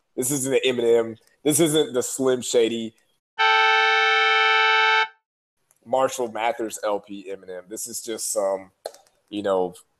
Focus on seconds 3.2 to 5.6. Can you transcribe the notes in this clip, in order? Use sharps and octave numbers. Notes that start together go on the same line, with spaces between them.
A4 F#5 G5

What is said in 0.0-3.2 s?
This isn't the Eminem. This isn't the Slim Shady,